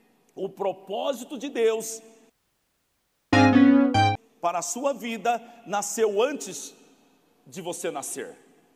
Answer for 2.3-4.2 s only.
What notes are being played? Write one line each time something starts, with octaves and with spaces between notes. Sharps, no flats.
G#2 C4 D4 F5 G#5 A#6
B3 C#4
G#2 G5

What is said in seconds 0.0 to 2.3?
o propósito de Deus